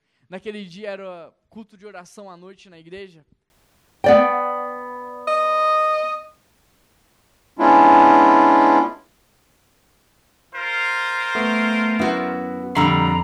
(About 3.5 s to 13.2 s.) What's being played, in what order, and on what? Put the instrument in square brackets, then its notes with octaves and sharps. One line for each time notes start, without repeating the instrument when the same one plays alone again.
[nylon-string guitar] B3 D5 G5
[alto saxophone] D#5
[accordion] G#3 B3 C#4 D4 E4 F4
[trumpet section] F4 A#4 C5
[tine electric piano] A3 B3
[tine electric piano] F#2 B3 [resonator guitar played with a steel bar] E4 F#4
[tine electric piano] F2 B5 C7 [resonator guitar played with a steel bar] A#2 D3 G3 [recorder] A#5